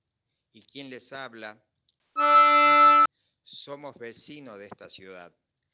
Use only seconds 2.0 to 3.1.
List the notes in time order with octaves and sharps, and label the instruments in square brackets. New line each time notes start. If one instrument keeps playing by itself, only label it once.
[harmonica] D4 E6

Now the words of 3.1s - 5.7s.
somos vecinos de esta ciudad.